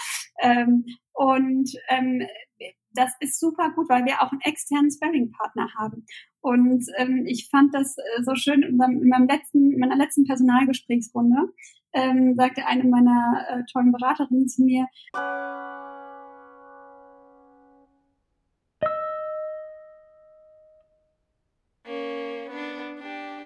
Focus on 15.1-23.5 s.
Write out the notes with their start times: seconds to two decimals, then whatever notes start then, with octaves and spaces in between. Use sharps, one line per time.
15.14 C#4 B4 F#5 D6
18.83 D#5 E6
21.86 A#3 C#4
22.50 B3 D4
22.99 D4 G4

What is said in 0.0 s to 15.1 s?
ähm, und ähm, das ist super gut, weil wir auch einen externen Sparring-Partner haben. Und ähm, ich fand das äh, so schön in, meinem, in meinem letzten, in meiner letzten Personalgesprächsrunde, ähm, sagte eine meiner äh, tollen Beraterinnen zu mir,